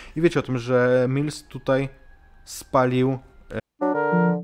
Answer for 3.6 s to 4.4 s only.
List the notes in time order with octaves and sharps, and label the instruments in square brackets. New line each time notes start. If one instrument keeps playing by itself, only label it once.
[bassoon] F#3 [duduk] D4
[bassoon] D3 [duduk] A#4
[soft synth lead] F3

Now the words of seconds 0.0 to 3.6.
I wiecie o tym, że Mills tutaj spalił,